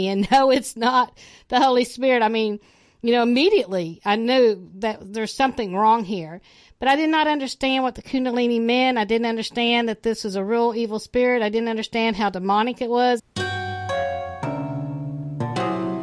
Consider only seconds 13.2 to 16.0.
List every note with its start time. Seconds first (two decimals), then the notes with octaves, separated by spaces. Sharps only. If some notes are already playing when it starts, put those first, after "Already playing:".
13.36 G2 F#4 G5
13.89 F2 C#5 F5
14.43 D2 C3 C#4 A#4 E5
15.40 A#2 D3
15.56 C3 F#3 E4 F#4 G#4 F#5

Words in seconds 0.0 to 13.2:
And no, it's not the Holy Spirit. I mean, you know, immediately I knew that there's something wrong here. But I did not understand what the Kundalini meant. I didn't understand that this was a real evil spirit. I didn't understand how demonic it was.